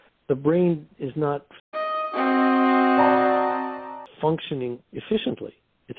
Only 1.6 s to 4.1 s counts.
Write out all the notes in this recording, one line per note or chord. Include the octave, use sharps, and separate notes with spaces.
D#5
C4 F#4 D#5
D5 A5 A#5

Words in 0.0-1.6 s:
the brain is not